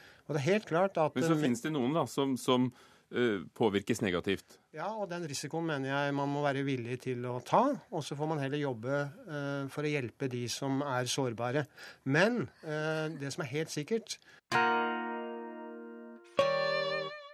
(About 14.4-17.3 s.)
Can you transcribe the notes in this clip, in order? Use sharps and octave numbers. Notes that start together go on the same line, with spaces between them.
A#3 D#4 F4 A#4 F#5
D#3 G3 C#5 D5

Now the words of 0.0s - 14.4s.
Og det er helt klart at... Men så finnes det noen da, som, som påvirkes negativt. Ja, og den risikoen mener jeg man må være villig til å ta. Og så får man heller jobbe uh, for å hjelpe de som er sårbare. Men uh, det som er helt sikkert,